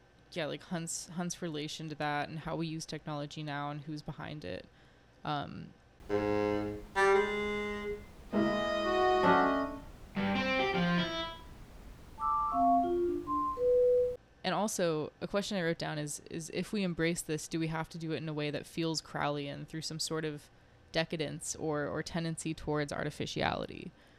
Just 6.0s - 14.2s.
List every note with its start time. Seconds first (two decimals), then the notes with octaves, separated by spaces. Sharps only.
6.10 G#2
6.96 G3
7.14 G#3
8.33 G#3 A#3 E4 D#5
8.84 F#4
9.23 A3 C#4 D4
10.17 G2
10.36 C4
10.60 G4
10.75 F3
10.99 E4
12.18 A5 D6 E6
12.50 C4 F5 C#6
12.84 F4
13.07 D4
13.27 C6
13.57 B4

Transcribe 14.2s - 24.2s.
and also a question I wrote down is is if we embrace this, do we have to do it in a way that feels Crowleyan through some sort of decadence or or tendency towards artificiality?